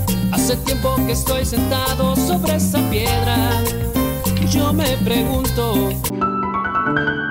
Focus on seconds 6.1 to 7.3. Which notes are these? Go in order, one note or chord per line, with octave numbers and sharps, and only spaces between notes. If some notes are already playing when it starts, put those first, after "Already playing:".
Already playing: B2 G3 D4
E6
B5
C#6
F#6
E6
D3 A3 D4 F#6
G6
F#6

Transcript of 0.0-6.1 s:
Hace tiempo que estoy sentado sobre esa piedra. Yo me pregunto,